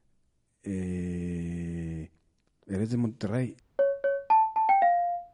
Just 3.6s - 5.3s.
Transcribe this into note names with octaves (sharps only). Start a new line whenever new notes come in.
C#5
C#5
A5
A5
G5
F5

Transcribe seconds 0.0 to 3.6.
Eh, ¿Eres de Monterrey?